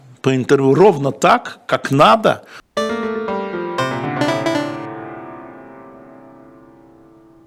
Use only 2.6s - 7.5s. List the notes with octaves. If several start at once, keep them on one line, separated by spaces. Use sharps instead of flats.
A3 D5
A#3
A3
A3
G3
F3
C3 C5
A#2
D3
C3
D4
A2 E4
E4
D4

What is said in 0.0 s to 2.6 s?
по интервью ровно так, как надо,